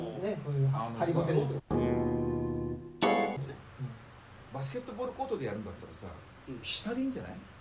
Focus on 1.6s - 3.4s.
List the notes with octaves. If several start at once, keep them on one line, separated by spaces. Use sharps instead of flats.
D#2 B2 G#3 F4
G3 G#3 B3 E4 A4 C#5 F5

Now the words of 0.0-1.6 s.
ねそういうハリボセですよ。